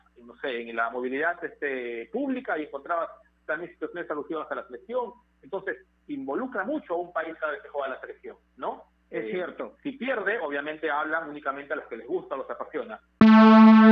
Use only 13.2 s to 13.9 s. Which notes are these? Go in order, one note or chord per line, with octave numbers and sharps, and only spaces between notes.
A3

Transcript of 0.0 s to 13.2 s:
no sé, en la movilidad este, pública y encontrabas también situaciones alusivas a la selección. Entonces, involucra mucho a un país cada vez que juega la selección, ¿no? Es Eh, cierto. Si pierde, obviamente hablan únicamente a los que les gusta, los apasiona.